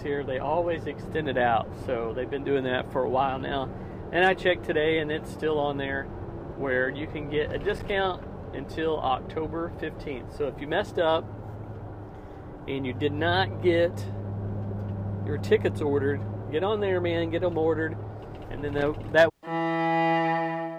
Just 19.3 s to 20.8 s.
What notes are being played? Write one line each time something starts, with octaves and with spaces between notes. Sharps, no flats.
E3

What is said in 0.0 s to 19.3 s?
here, they always extend it out. So they've been doing that for a while now. And I checked today and it's still on there where you can get a discount until October 15th. So if you messed up and you did not get your tickets ordered, get on there, man, get them ordered, and then that